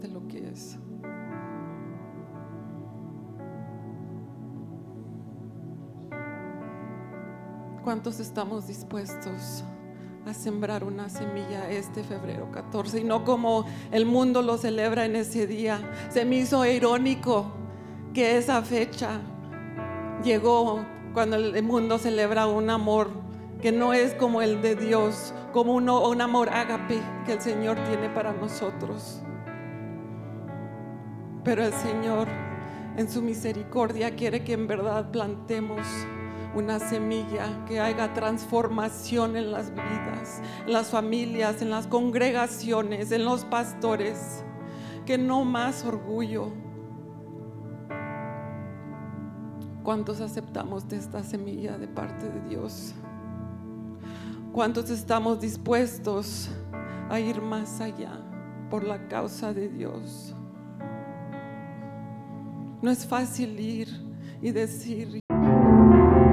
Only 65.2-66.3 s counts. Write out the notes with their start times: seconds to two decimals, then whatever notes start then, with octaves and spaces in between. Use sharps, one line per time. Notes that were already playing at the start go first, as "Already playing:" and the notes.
65.30 D2 E4
65.42 D4
65.46 C3
65.54 B3
65.62 E1 A3
65.78 E1 F4
65.91 D2 F4
66.02 E4
66.10 C3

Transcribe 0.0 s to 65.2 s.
de lo que es. ¿Cuántos estamos dispuestos a sembrar una semilla este febrero 14? Y no como el mundo lo celebra en ese día. Se me hizo irónico que esa fecha llegó cuando el mundo celebra un amor que no es como el de Dios, como un amor ágape que el Señor tiene para nosotros. Pero el Señor en su misericordia quiere que en verdad plantemos una semilla, que haga transformación en las vidas, en las familias, en las congregaciones, en los pastores, que no más orgullo, ¿Cuántos aceptamos de esta semilla de parte de Dios? ¿Cuántos estamos dispuestos a ir más allá por la causa de Dios? No es fácil ir y decir,